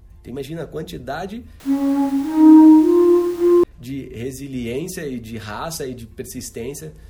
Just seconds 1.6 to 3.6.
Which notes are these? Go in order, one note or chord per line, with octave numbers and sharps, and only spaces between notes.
C#4
D#4
F4
F4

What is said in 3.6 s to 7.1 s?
de resiliência e de raça e de persistência